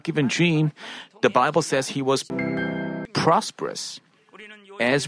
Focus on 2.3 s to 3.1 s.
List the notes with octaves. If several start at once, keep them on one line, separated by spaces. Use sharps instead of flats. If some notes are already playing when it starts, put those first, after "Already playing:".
Already playing: C3 E3 G3
C7
G6